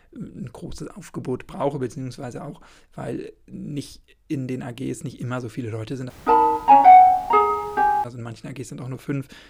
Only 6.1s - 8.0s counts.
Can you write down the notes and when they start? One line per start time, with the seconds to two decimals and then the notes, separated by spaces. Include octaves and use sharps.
6.26 D#4 A#4 A5 B5
6.68 C#4 C#5 G#5 A#5
6.84 E5 F#5 G5
7.30 G#4 A#5
7.77 G4 G#5